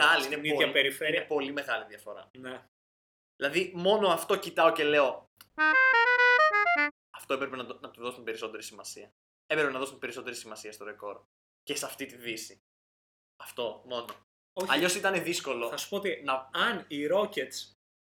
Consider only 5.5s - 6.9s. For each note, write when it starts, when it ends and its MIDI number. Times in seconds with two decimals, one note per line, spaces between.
5.59 5.69 63
5.73 5.92 72
5.93 6.05 70
6.05 6.13 71
6.18 6.38 71
6.39 6.47 75
6.52 6.64 68
6.65 6.76 77
6.77 6.85 62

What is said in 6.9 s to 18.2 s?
Αυτό έπρεπε να, το- να του δώσουν περισσότερη σημασία. Έπρεπε να δώσουν περισσότερη σημασία στο ρεκόρ. Και σε αυτή τη δύση. Αυτό μόνο. Όχι, Αλλιώς ήταν δύσκολο θα σου πω ότι να. αν οι Rockets